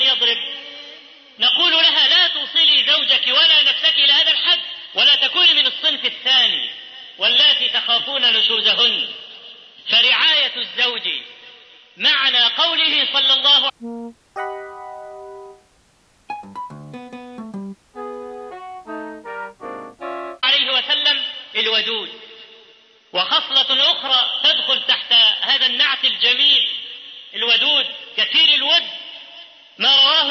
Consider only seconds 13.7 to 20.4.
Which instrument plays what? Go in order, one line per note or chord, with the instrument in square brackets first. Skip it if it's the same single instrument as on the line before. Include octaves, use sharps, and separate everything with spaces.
[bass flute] A#3
[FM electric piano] G4 D#5 F#5 B5
[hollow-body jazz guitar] G#5
G2
B5
D2
B3
B3
A3
G3
[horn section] B3 G#4
F#4
A3 D#4
G3 A#4
G#2 C3 A#3 C4 D4 F#4
C#4 F4 C#5 D5 E5 F5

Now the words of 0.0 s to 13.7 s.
يضرب نقول لها لا توصلي زوجك ولا نفسك إلى هذا الحد. ولا تكوني من الصنف الثاني واللاتي تخافون نشوزهن. فرعاية الزوج معنى قوله صلى الله